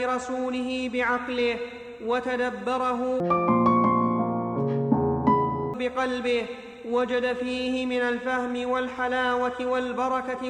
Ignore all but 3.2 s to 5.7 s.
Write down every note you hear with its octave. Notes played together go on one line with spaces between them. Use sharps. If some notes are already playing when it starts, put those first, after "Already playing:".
Already playing: F3
D6
A#2 C6
C#6
A#2 C6
A#3
C#3
E2
E2 B5